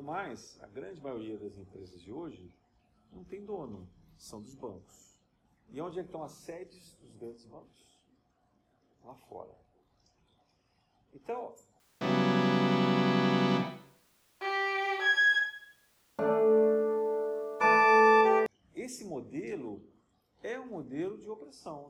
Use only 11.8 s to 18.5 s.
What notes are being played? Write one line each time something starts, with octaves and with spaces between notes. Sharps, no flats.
C#3 F#3 G3 B3 E4
G4
G#6
A3 D4 D5
A3 B4 A5 D6
G4